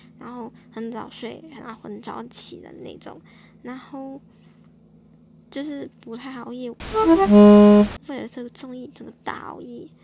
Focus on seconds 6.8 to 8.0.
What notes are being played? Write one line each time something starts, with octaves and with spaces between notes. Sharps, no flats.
A4
E4
G4
G#3